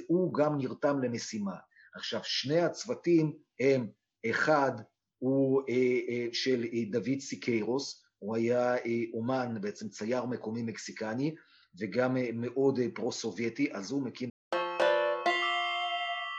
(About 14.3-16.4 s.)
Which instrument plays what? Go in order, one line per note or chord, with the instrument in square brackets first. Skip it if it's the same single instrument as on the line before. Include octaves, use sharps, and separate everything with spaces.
[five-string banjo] F3 [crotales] C#6 E6
[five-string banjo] F3 B4 [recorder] D5
[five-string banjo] F4 [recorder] F5 [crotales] B6 F7 G7
[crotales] D6 E6 F7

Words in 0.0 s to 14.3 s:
הוא גם נרתם למשימה. עכשיו, שני הצוותים הם, אחד, הוא אה, אה, של אה, דוד סיקיירוס, הוא היה אומן, בעצם צייר מקומי מקסיקני, וגם מאוד פרו-סובייטי, אז הוא מקים